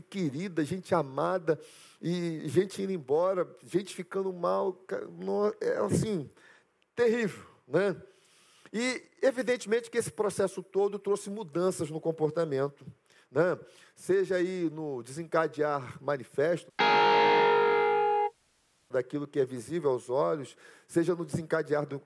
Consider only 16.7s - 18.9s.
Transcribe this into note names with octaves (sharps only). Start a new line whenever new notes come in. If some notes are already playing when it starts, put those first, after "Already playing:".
G#4 A#4